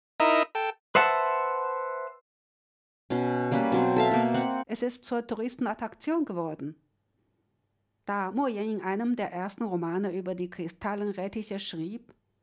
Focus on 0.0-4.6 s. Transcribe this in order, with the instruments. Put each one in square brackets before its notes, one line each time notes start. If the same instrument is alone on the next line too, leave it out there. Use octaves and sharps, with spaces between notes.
[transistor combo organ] D#4 E4 A#4 D#5 E5
A4 G5
[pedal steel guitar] B4 C5 E5 F#5 A5
[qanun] B2 C#4
G3 A#3 C#4 B4
B2 F#3 C4
A4 E5 F5
B2 A#3
C4 F#5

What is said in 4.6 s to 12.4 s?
Es ist zur Touristenattraktion geworden. Da Moyen in einem der ersten Romane über die Kristallenrettiche schrieb,